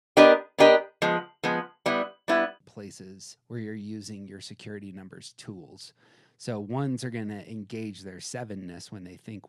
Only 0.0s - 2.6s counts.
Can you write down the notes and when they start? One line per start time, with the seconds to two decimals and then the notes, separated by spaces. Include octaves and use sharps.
0.17 B3 D4 G4 A#4 D#5
0.58 B3 D4 G4 A#4 D#5
1.02 F3 G#3 B3
1.43 F3 G#3 B3
1.86 G3 B3 E4
2.28 G3 B3 E4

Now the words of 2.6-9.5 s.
places where you're using your security numbers tools. So ones are going to engage their sevenness when they think